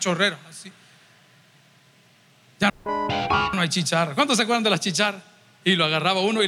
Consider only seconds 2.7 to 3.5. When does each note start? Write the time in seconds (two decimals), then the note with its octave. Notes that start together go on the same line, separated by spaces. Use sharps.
2.86 G#3 D4 B5
3.10 F4 B4 G5
3.30 C#2 G#4 G#5 B5 C#6 D6 F6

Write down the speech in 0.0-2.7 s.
chorreras así. Ya